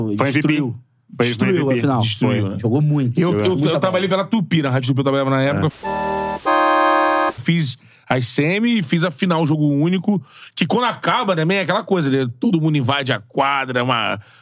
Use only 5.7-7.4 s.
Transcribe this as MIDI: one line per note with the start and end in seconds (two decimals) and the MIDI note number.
5.84 6.36 39
5.84 6.36 55
5.84 6.36 81
6.46 7.29 63
6.46 7.29 65
6.46 7.29 73
6.46 7.29 79
6.46 7.29 84
6.46 7.29 87